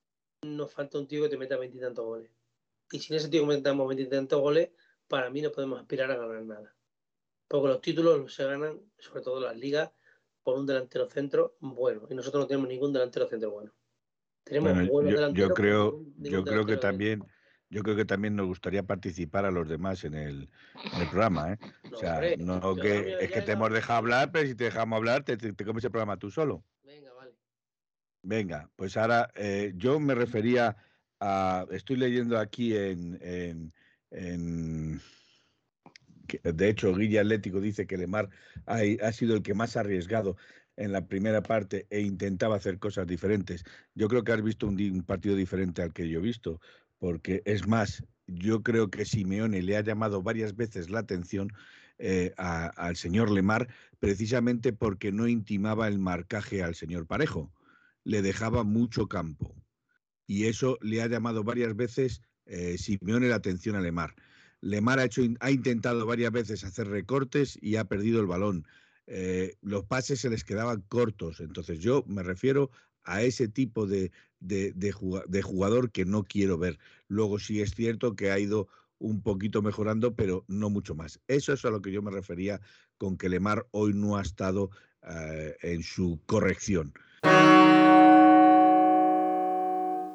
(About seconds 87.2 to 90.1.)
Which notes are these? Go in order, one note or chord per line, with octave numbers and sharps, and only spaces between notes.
D#3 F#3 D#4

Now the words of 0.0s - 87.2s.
nos falta un tío que te meta veintitantos goles. Y sin ese tío que metamos veintitantos goles, para mí no podemos aspirar a ganar nada. Porque los títulos se ganan, sobre todo las ligas, por un delantero centro bueno. Y nosotros no tenemos ningún delantero centro bueno. Tenemos buenos yo, delanteros. Yo creo, yo creo que también yo creo que también nos gustaría participar a los demás en el, programa, ¿eh? o sea, no que es que te hemos dejado hablar, pero si te dejamos hablar, te, comes el programa tú solo. Venga, vale. Venga, pues ahora eh, yo me refería a. Estoy leyendo aquí en. en, de hecho, Guilla Atlético dice que Lemar ha, ha sido el que más ha arriesgado en la primera parte e intentaba hacer cosas diferentes. Yo creo que has visto un, partido diferente al que yo he visto, porque es más, yo creo que Simeone le ha llamado varias veces la atención eh, al señor Lemar precisamente porque no intimaba el marcaje al señor Parejo, le dejaba mucho campo. Y eso le ha llamado varias veces eh, Simeone la atención a Lemar. Lemar ha, hecho, ha intentado varias veces hacer recortes y ha perdido el balón. Eh, los pases se les quedaban cortos. Entonces yo me refiero a ese tipo de, jugador que no quiero ver. Luego sí es cierto que ha ido un poquito mejorando, pero no mucho más. Eso es a lo que yo me refería con que Lemar hoy no ha estado eh, en su corrección.